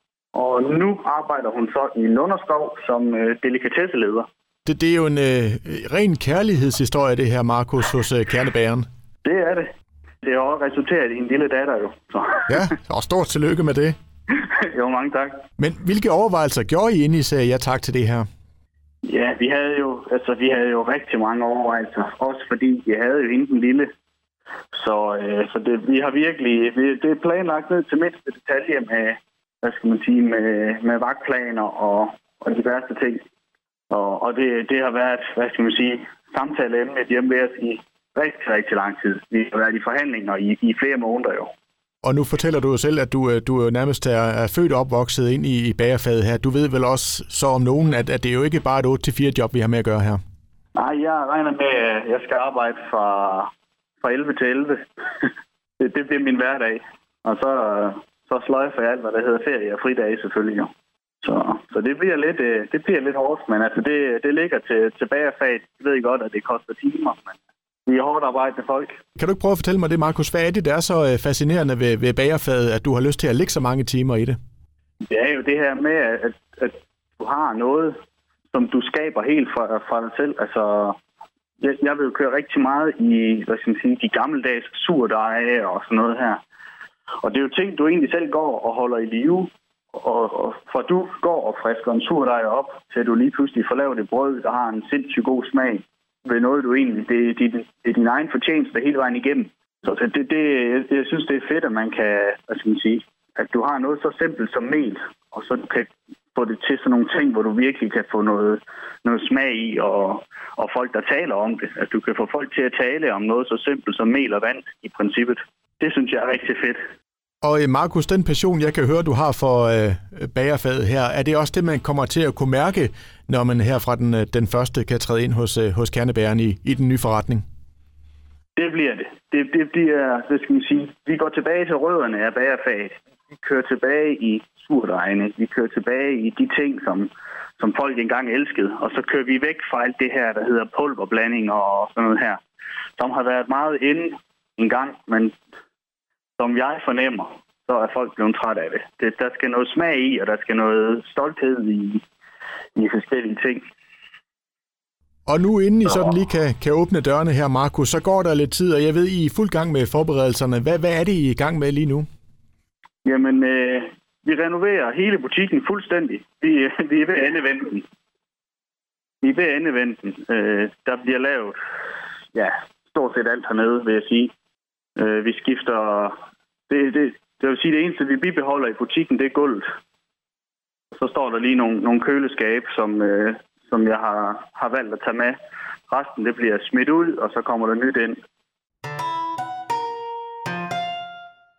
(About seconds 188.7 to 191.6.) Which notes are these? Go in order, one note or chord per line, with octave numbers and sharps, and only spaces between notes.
D3
E4
F#5
A#4
F3
F5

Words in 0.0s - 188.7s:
Og nu arbejder hun så i Lunderskov som øh, delikatesseleder. Det, det er jo en øh, ren kærlighedshistorie, det her, Markus, hos øh, kernebæren. Det er det. Det har også resulteret i en lille datter jo. Så. Ja, og stort tillykke med det. jo, mange tak. Men hvilke overvejelser gjorde I, inden I sagde ja tak til det her? Ja, vi havde jo, altså, vi havde jo rigtig mange overvejelser. Også fordi vi havde jo hende den lille. Så, øh, så det, vi har virkelig, vi, det er planlagt ned til mindste detalje med, hvad skal man sige, med, med vagtplaner og, og diverse ting. Og, og det, det har været, hvad skal man sige, samtaleemnet hjemme ved os i rigtig, rigtig lang tid. Vi har været i forhandlinger i, i flere måneder jo. Og nu fortæller du jo selv, at du, øh, du nærmest er, er født og opvokset ind i, i bagerfaget her. Du ved vel også så om nogen, at, at det er jo ikke bare et 8-4 job, vi har med at gøre her. Nej, jeg regner med, at jeg skal arbejde fra, fra 11 til 11. det, det bliver min hverdag. Og så, så sløjfer jeg alt, hvad der hedder ferie og fridage selvfølgelig jo. Så, så det bliver lidt, øh, det bliver lidt hårdt, men altså det, det ligger til, til bagerfaget. Jeg ved godt, at det koster timer, men vi er hårdt arbejdende folk. Kan du ikke prøve at fortælle mig det, Markus? Hvad er det, der er så øh, fascinerende ved, ved bagerfaget, at du har lyst til at lægge så mange timer i det? Det er jo det her med, at, at du har noget, som du skaber helt fra, fra dig selv. Altså, jeg, jeg vil jo køre rigtig meget i, hvad skal man sige, de gammeldags surdeje og sådan noget her. Og det er jo ting, du egentlig selv går og holder i live. Og, og fra du går og frisker en surdej op, til du lige pludselig får lavet et brød, der har en sindssygt god smag ved noget, du egentlig... Det, det, det er din egen fortjeneste hele vejen igennem. Så det, det, jeg, jeg synes, det er fedt, at man kan... Hvad skal man sige? At du har noget så simpelt som mel, og så kan få det til sådan nogle ting, hvor du virkelig kan få noget, noget smag i, og, og folk, der taler om det. At du kan få folk til at tale om noget så simpelt som mel og vand i princippet. Det synes jeg er rigtig fedt. Og øh, Markus, den passion, jeg kan høre, du har for øh, bagerfaget her, er det også det, man kommer til at kunne mærke, når man her fra den, øh, den første kan træde ind hos, øh, hos kernebæren i, i den nye forretning? Det bliver det. Det, det bliver, hvad skal man sige, vi går tilbage til rødderne af bagerfaget. Vi kører tilbage i surdejene. Vi kører tilbage i de ting, som, som folk engang elskede. Og så kører vi væk fra alt det her, der hedder pulverblanding og sådan noget her, som har været meget inde en gang, men som jeg fornemmer, så er folk blevet træt af det. det. Der skal noget smag i, og der skal noget stolthed i, i forskellige ting. Og nu inden I sådan lige kan, kan åbne dørene her, Markus, så går der lidt tid, og jeg ved, I er i fuld gang med forberedelserne. Hvad, hvad er det, I er i gang med lige nu? Jamen, øh, vi renoverer hele butikken fuldstændig. Vi, vi er ved endevenden. Vi er ved endevenden. Øh, der bliver lavet, ja, stort set alt hernede, vil jeg sige. Øh, vi skifter... Det, det, det vil sige, det eneste, vi bibeholder i butikken, det er gulvet. Så står der lige nogle, nogle køleskab, som, øh, som jeg har, har valgt at tage med. Resten det bliver smidt ud, og så kommer der nyt ind.